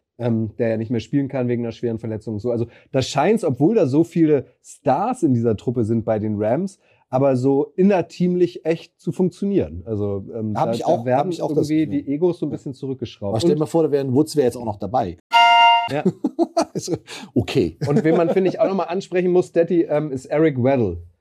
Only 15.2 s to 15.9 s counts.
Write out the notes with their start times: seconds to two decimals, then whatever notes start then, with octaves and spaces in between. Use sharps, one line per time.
15.33 F5 A#5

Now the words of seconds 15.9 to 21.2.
Ja. Also, okay. Und wen man, finde ich, auch nochmal ansprechen muss, Daddy, ähm, ist Eric Weddle